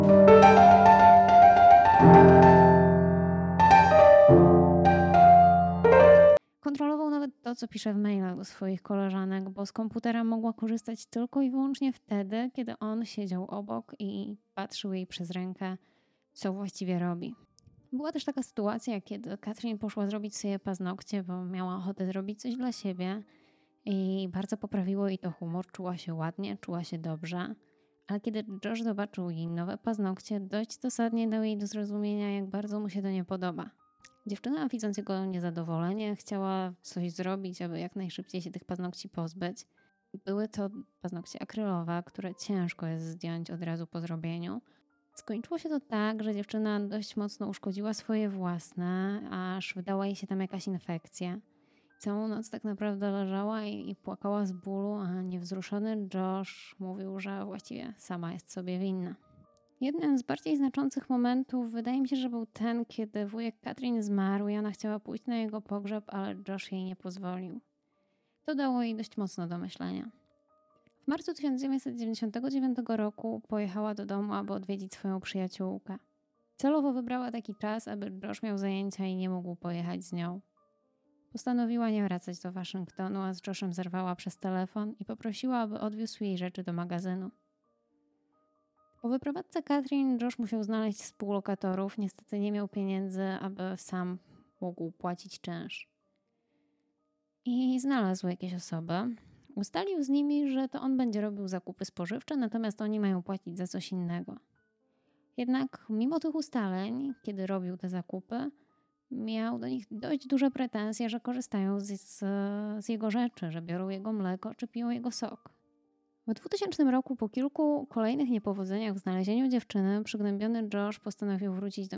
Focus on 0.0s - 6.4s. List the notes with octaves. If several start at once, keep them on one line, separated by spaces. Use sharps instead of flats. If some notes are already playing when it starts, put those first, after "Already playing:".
Already playing: G2 D#3
D5
A4
G5
F5
F5
A5
F5
F5
G5
F5
G5
A5
G5
F2 C3 D#3 A5
G5
G5
A5
A5
G5
D#5
D5
F2 D3 F3
G5
F5
A#4
C5
D5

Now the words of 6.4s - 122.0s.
Kontrolował nawet to, co pisze w mailach do swoich koleżanek, bo z komputera mogła korzystać tylko i wyłącznie wtedy, kiedy on siedział obok i patrzył jej przez rękę, co właściwie robi. Była też taka sytuacja, kiedy Katrin poszła zrobić sobie paznokcie, bo miała ochotę zrobić coś dla siebie i bardzo poprawiło jej to humor, czuła się ładnie, czuła się dobrze. Ale kiedy Josh zobaczył jej nowe paznokcie, dość dosadnie dał jej do zrozumienia, jak bardzo mu się to nie podoba. Dziewczyna, widząc jego niezadowolenie, chciała coś zrobić, aby jak najszybciej się tych paznokci pozbyć. Były to paznokcie akrylowe, które ciężko jest zdjąć od razu po zrobieniu. Skończyło się to tak, że dziewczyna dość mocno uszkodziła swoje własne, aż wydała jej się tam jakaś infekcja. Całą noc tak naprawdę leżała i, i, płakała z bólu, a niewzruszony Josh mówił, że właściwie sama jest sobie winna. Jednym z bardziej znaczących momentów wydaje mi się, że był ten, kiedy wujek Katrin zmarł i ona chciała pójść na jego pogrzeb, ale Josh jej nie pozwolił. To dało jej dość mocno do myślenia. W marcu 1999 roku pojechała do domu, aby odwiedzić swoją przyjaciółkę. Celowo wybrała taki czas, aby Josh miał zajęcia i nie mógł pojechać z nią. Postanowiła nie wracać do Waszyngtonu, a z Joshem zerwała przez telefon i poprosiła, aby odwiózł jej rzeczy do magazynu. Po wyprowadzce Katrin Josh musiał znaleźć współlokatorów. Niestety nie miał pieniędzy, aby sam mógł płacić czynsz. I znalazł jakieś osoby. Ustalił z nimi, że to on będzie robił zakupy spożywcze, natomiast oni mają płacić za coś innego. Jednak mimo tych ustaleń, kiedy robił te zakupy, miał do nich dość duże pretensje, że korzystają z, z, z jego rzeczy, że biorą jego mleko czy piją jego sok. W 2000 roku, po kilku kolejnych niepowodzeniach w znalezieniu dziewczyny, przygnębiony Josh postanowił wrócić do